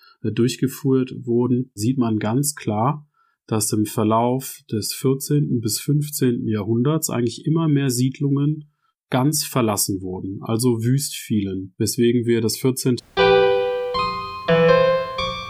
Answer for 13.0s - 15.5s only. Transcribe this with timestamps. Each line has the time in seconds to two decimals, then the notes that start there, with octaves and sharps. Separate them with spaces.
13.17 G4 B4 G5
13.94 C6 D#6
14.48 E3
14.69 C5
15.18 C#6 D6